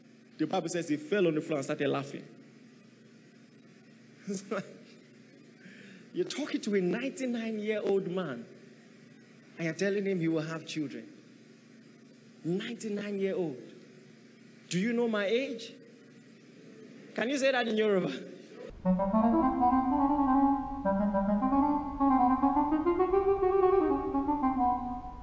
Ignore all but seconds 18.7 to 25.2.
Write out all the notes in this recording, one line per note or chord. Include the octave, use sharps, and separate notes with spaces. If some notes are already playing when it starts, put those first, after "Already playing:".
F#3
G3
A3
A#3
E4
C4
B3
C4
D4
C#4
D4
C#4
C4
C#4
G3
G#3
G3
G#3
C4
C#4
D4
C#4
C4
B3
C4
C#4
D4
D#4
F4
F#4
G4
G4
F#4
G4
F#4
G4
D#4
C#4
C#4
D4
C4
B3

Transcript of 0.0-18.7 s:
The Bible says he fell on the floor and started laughing. you're talking to a 99 year old man and you're telling him he will have children. 99 year old. Do you know my age? Can you say that in Yoruba?